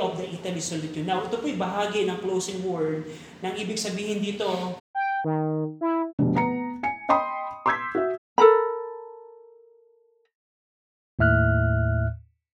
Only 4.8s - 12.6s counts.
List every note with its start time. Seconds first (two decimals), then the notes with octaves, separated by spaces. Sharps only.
4.95 G5
5.24 D#3
5.81 E4
6.19 F1 B2 D3
6.35 B3 A#5 C#7
6.83 G#5 C#7
7.09 D#5 G5 B5 C6 D#6
7.66 C6 D6 E6 G6 G#6 B6
7.95 F#4 E5
8.38 A4 A#4 A#5 B5
11.19 D#2 A2 E5 F6 F#6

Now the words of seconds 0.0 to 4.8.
of the Italy you. Now, ito po'y bahagi ng closing word ng ibig sabihin dito,